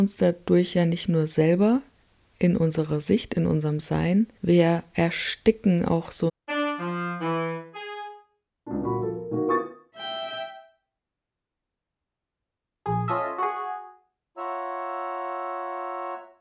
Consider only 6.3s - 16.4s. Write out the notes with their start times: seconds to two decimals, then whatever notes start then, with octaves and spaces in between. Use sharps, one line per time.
6.48 D4
6.79 F3
7.21 E3
7.74 G#4
8.66 C#2 D4
8.80 G1 A#2 F#4 B5
9.00 F3 A4
9.14 A#4
9.31 D#3 A#3 F#4 A#4
9.47 B3 E4 F4 C#6 D#6 A6
9.96 E5 G5
12.86 A#1 G#4
13.08 C#4 F4 A4 D#5 E5
13.38 F#4 G#4
14.37 F4 C#5 E5 F#5 A#5 E6